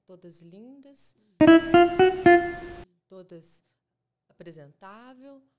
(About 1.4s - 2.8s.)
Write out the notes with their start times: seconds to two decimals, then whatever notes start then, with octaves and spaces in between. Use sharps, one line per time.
1.41 D#4
1.47 E4
1.74 F4
1.99 F#4
2.26 F4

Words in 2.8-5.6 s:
todas apresentável,